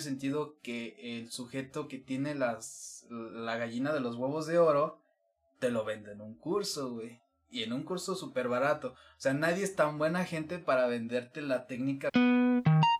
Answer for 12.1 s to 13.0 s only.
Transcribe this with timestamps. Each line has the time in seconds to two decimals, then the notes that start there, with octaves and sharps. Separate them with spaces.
12.16 B3
12.66 D#3
12.83 A#5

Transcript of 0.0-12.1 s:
sentido que el sujeto que tiene las, la gallina de los huevos de oro, te lo venda en un curso, güey. Y en un curso súper barato. O sea, nadie es tan buena gente para venderte la técnica